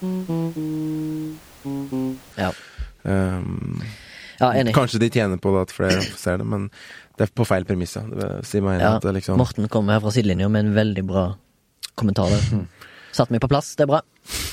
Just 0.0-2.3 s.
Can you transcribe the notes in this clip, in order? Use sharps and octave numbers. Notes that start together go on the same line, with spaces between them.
F#3
E3
D#3
C#3
C3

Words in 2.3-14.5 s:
Ja. Um, ja, enig. kanskje de tjener på det at flere ser det, men det er på feil premiss, ja. Det vil si meg enig Ja. at liksom Morten kommer her fra sidelinja med en veldig bra kommentar der. Satt meg på plass, det er bra.